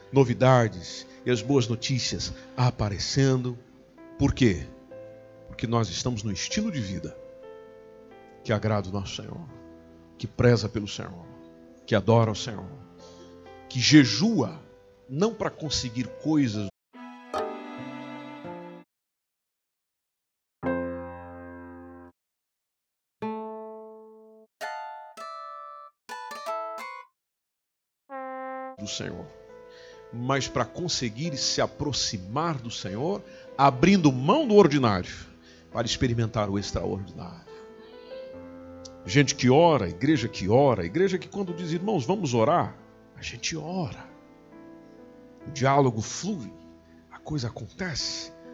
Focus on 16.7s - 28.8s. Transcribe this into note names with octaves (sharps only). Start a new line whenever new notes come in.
B3 E5 G#5
A3 D4 F#4 G4 D#5 G5 D#6
C3
F3
F2 C5
A3
D#5 F5 F#5 A5
D5 E5
B4 A5
D5 D#5
E4 A4
B4 C5 C#6
C4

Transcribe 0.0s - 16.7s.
novidades e as boas notícias aparecendo. Por quê? Porque nós estamos no estilo de vida que agrada o nosso Senhor, que preza pelo Senhor, que adora o Senhor, que jejua não para conseguir coisas